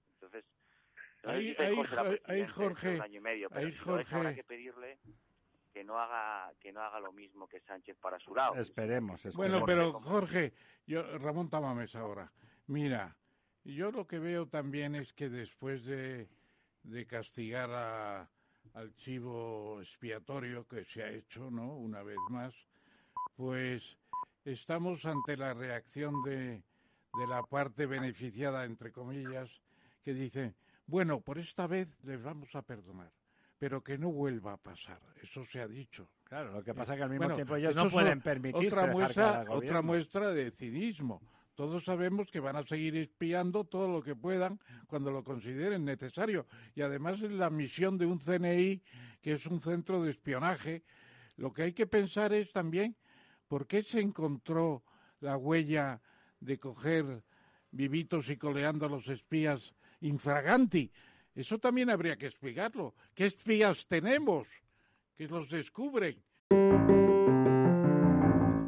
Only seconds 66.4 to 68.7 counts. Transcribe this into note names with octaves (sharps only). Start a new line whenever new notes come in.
G3
A1
G3
G3
C3
C3
F3
D3
F2
A1
A1